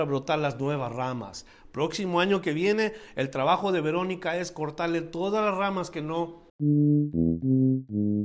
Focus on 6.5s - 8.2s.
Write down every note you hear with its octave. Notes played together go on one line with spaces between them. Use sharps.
D3
E2
C3
G#2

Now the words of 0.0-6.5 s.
brotar las nuevas ramas. Próximo año que viene, el trabajo de Verónica es cortarle todas las ramas que no